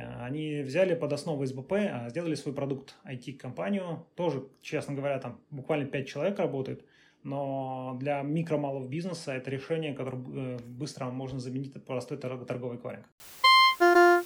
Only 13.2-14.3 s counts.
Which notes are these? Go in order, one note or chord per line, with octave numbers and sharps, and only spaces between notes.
C6
F4
F4